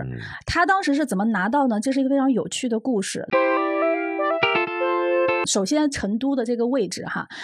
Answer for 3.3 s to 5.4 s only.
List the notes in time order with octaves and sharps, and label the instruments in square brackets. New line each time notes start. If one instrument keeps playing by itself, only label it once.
[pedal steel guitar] E4 G4 [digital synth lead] C5
[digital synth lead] D5
E5
F5
D5
E5
[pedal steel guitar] G4 A#4
F4 A4
F4 A4
[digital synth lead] C5
[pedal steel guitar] F4 A4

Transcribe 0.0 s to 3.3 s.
嗯他当时是怎么拿到呢？这是一个非常有趣的故事。